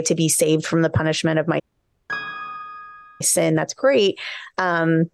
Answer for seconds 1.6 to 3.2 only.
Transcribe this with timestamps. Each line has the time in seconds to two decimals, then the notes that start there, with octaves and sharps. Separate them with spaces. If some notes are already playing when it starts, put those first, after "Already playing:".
2.10 D#6 G#6